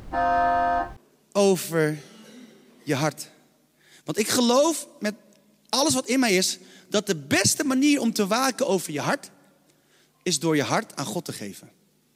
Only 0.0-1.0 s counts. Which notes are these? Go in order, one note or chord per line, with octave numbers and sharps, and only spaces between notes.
C4 D#4 F4